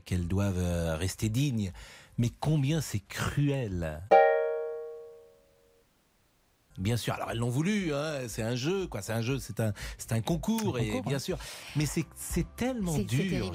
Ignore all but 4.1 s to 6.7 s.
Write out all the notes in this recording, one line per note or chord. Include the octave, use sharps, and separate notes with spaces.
A#4 C#5 D#5 G5